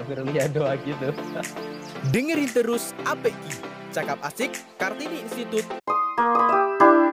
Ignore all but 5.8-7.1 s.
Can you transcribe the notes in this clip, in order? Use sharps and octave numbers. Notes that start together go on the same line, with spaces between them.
C6 D#6
A#3
B5 D#6
G4 E5
D4 E4 G4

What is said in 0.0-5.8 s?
Virolia doang gitu. Dengerin terus API, Cakap Asik Kartini Institute